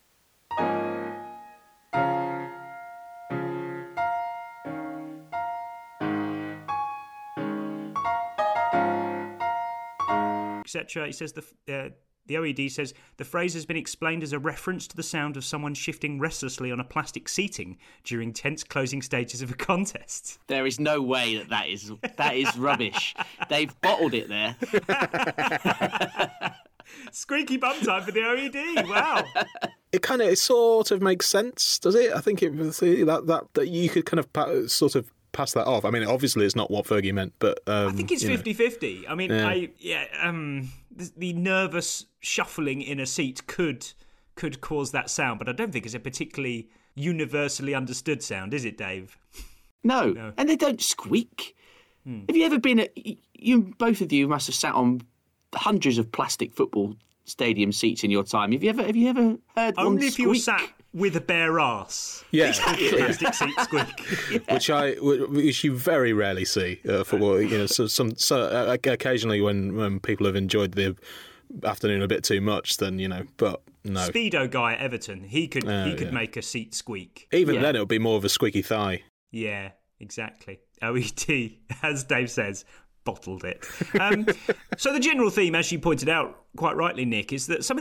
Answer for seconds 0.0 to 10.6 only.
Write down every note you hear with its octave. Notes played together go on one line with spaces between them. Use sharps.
A#5
G#2 F3 A#3 C#4 D#5 G#5
C#3 F3 C#4 F5 A#5
C#3 F3 C#4
F5 A#5
D#3 C#4
F5 A#5
G#2 D#3 G#3 D#4
G#5 C#6
D#3 G#3 C#4
C#6
F5 A#5
D#5 G#5
F5 A#5
G#2 F3 C#4 F5 A#5
F5 A#5
C#6
G#2 G#3 D#4 F5 A#5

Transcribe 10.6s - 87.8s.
etc., he says the uh, the OED says the phrase has been explained as a reference to the sound of someone shifting restlessly on a plastic seating during tense closing stages of a contest. There is no way that that is that is rubbish. They've bottled it there. Squeaky bum time for the OED. Wow. It kind of, it sort of makes sense, does it? I think it that that that you could kind of sort of pass that off. I mean, obviously, it's not what Fergie meant, but um, I think it's you 50 50. I mean, Yeah. I yeah, um, the, the nervous shuffling in a seat could could cause that sound, but I don't think it's a particularly universally understood sound, is it, Dave? No, and they don't squeak. Have you ever been at? You both of you must have sat on hundreds of plastic football stadium seats in your time. Have you ever? Have you ever heard one Only if squeak? you were sat with a bare ass. Yeah, Plastic seat squeak. which I which you very rarely see uh, football. You know, so some so uh, occasionally when when people have enjoyed the afternoon a bit too much, then you know, but no. Speedo guy at Everton, he could Oh, he could yeah. make a seat squeak. Even Yeah. then, it would be more of a squeaky thigh. Yeah, exactly. OED, as Dave says, bottled it. Um, so the general theme, as you pointed out quite rightly, Nick, is that some of